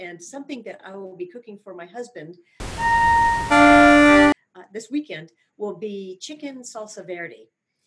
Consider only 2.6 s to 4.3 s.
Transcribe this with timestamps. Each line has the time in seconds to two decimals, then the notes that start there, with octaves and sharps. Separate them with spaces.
2.79 A#5
3.51 D4 F5
4.08 G4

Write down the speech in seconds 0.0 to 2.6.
And something that I will be cooking for my husband